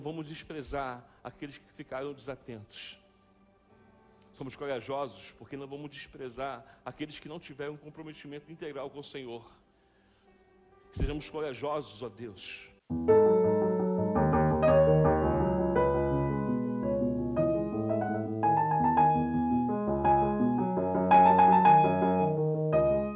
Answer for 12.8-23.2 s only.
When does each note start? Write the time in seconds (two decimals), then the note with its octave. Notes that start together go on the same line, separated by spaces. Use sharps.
12.90 E2
13.08 G#2 A4
13.26 F#3
13.44 G#2
13.62 F#3
13.79 F#3
13.97 G#2
14.15 D#2
14.32 D#2
14.51 D#2
14.62 D#5
14.68 D#2 C#5
14.87 D#3
15.04 D#2
15.22 C#2
15.40 F#3
15.58 C#2
15.75 C#2 B4
15.94 C#2
16.11 C#3
16.30 G#3
16.48 B2
16.65 G#3
16.82 C#2 C#5
17.01 B2
17.18 C#2
17.36 E3 D#5
17.54 G#3
17.72 A2
17.89 G#3 E5
18.01 F#5
18.08 A2
18.14 E5
18.26 A2
18.43 D#3 G#5
18.57 D#3 A5
18.71 G#5
18.79 E2 A5
18.97 D#3 G#5
19.15 E2
19.33 E2
19.51 B2
19.68 G#3
19.87 C#2
20.04 C#2 G#5
20.22 G#3
20.39 B2
20.58 F#3
20.76 F#2
20.94 F#2
21.11 F#2 G#5
21.25 F#2 A5
21.38 G#5
21.48 F#3 A5
21.65 D#3 G#5
21.84 F#2
22.02 F#2
22.19 D#3
22.37 D#3
22.54 D#3
22.73 C#2 D#5
22.90 G#3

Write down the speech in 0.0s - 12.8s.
vamos desprezar aqueles que ficaram desatentos. Somos corajosos porque não vamos desprezar aqueles que não tiveram um comprometimento integral com o Senhor. Sejamos corajosos, ó Deus,